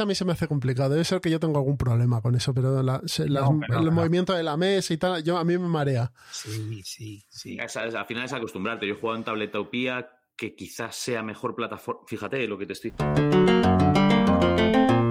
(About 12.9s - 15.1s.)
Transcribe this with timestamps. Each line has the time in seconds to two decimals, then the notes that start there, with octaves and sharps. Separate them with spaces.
13.00 D2
13.17 D3
13.32 F#3
13.48 A#3
13.63 F#2
13.80 D3
13.95 G3
14.10 A#3
14.27 F2
14.42 F3
14.58 A3
14.74 C4
14.89 A#2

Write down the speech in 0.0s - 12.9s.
a mí se me hace complicado. Debe ser que yo tengo algún problema con eso, pero, el movimiento de la mesa y tal, yo, a mí me marea. Sí, sí, sí. al final es acostumbrarte. Yo he jugado en Tabletopía que quizás sea mejor plataforma, fíjate lo que te estoy